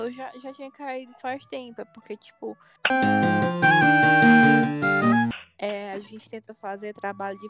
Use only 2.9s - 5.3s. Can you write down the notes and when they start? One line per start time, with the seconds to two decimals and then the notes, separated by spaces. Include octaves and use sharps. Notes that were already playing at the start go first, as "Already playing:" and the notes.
Already playing: C4 G5
3.02 G#2
3.22 F3
3.42 F3
3.62 D#3 G5
3.71 G#5
3.81 D4 G5
4.03 D#3
4.22 A#3
4.43 D3
4.63 D3
4.82 G3 F5
5.02 A#2 D#5
5.13 G#5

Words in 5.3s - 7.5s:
é, a gente tenta fazer trabalho de